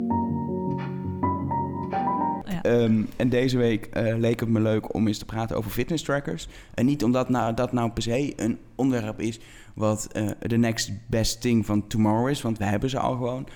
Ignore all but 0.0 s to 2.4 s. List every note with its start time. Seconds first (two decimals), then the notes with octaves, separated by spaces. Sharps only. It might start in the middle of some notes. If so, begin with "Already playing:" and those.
Already playing: F#3 A#3
0.10 F#2 A#5
0.29 D3
0.48 F#3
0.67 C#3
0.85 F#3
1.04 F#2
1.22 F#2 B5
1.41 C#3
1.51 A#5
1.60 F#3
1.79 F#3
1.93 B3 G5
2.07 B5
2.16 D4 A#5